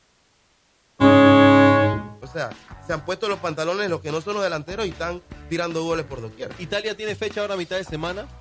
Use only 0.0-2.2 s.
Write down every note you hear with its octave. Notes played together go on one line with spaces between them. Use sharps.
G#2 C#3 G#3 G#4 C#5